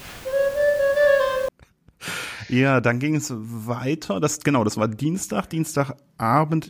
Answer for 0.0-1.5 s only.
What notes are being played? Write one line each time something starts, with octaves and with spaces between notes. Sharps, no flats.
C5
C#5
D5
C#5
D5
C#5
C5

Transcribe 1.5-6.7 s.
ja, dann ging es weiter. Das, genau, das war Dienstag, Dienstagabend.